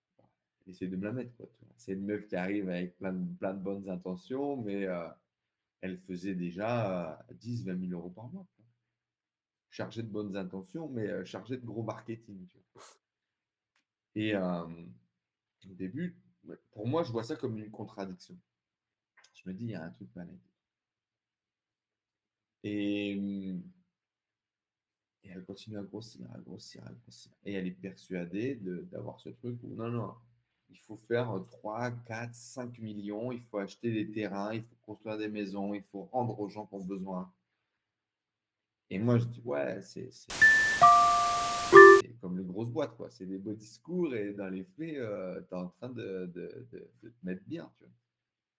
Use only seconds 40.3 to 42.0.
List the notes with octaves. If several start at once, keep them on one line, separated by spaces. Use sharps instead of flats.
A6
F5 D6
F4 G4 D6 A6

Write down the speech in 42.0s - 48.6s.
comme les grosses boîtes, quoi. C'est des beaux discours et dans les faits, tu es en train de, de- de- de te mettre bien, tu vois.